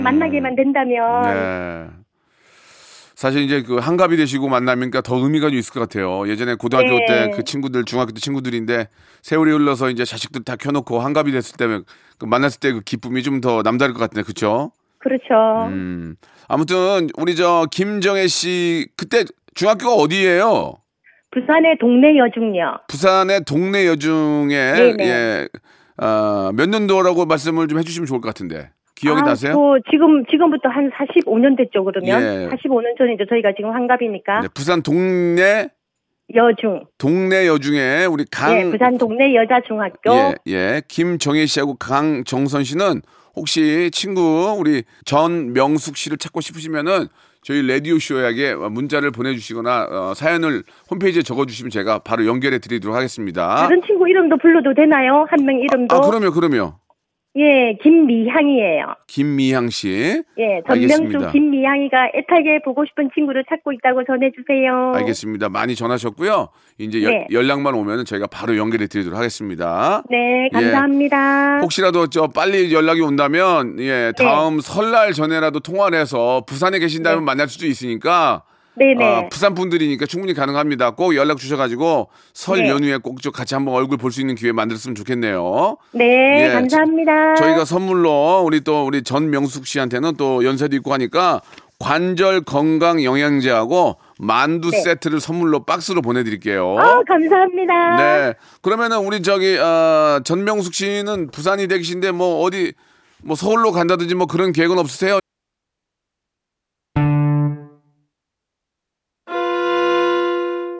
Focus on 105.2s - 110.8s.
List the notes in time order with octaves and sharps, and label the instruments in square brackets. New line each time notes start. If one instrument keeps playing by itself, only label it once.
[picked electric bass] D3
[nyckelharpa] F4 B4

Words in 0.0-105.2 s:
만나게만 된다면. 네. 사실 이제 그 한갑이 되시고 만나니까 더 의미가 좀 있을 것 같아요. 예전에 고등학교 네. 때그 친구들, 중학교 때 친구들인데 세월이 흘러서 이제 자식들 다 켜놓고 한갑이 됐을 때면 그 만났을 때 그 기쁨이 좀 더 남다를 것 같네, 그렇죠? 그렇죠. 음. 아무튼 우리 저 김정혜 씨 그때 중학교가 어디예요? 부산의 동네 여중요. 부산의 동네 여중에 네네. 예, 어, 몇 년도라고 말씀을 좀 해주시면 좋을 것 같은데 기억이 아, 나세요? 또 지금 지금부터 한 45년 됐죠 그러면 예. 45년 전이죠 저희가 지금 환갑이니까 네, 부산 동네 여중. 동네 여중에 우리 강 예, 부산 동네 여자 중학교. 예, 예. 김정혜 씨하고 강정선 씨는 혹시 친구 우리 전명숙 씨를 찾고 싶으시면은 저희 라디오 쇼에게 문자를 보내주시거나 어, 사연을 홈페이지에 적어주시면 제가 바로 연결해 드리도록 하겠습니다. 다른 친구 이름도 불러도 되나요? 한 명 이름도? 아, 그럼요, 그럼요. 예, 김미향이에요. 김미향 씨. 예. 전명수 김미향이가 애타게 보고 싶은 친구를 찾고 있다고 전해주세요. 알겠습니다. 많이 전하셨고요. 이제 여- 네. 연락만 오면은 저희가 바로 연결해 드리도록 하겠습니다. 네, 감사합니다. 혹시라도 저 빨리 연락이 온다면 예 다음 설날 전에라도 통화를 해서 부산에 계신다면 네. 만날 수도 있으니까 네네. 어, 부산 분들이니까 충분히 가능합니다. 꼭 연락 주셔가지고 설 네. 연휴에 꼭저 같이 한번 얼굴 볼 수 있는 기회 만들었으면 좋겠네요. 네, 예, 감사합니다. 저희가 선물로 우리 또 우리 전명숙 씨한테는 또 연세도 있고 하니까 관절 건강 영양제하고 만두 네. 세트를 선물로 박스로 보내드릴게요. 아, 감사합니다. 네. 그러면은 우리 저기 어, 전명숙 씨는 부산이 되시는데 뭐 어디 뭐 서울로 간다든지 뭐 그런 계획은 없으세요?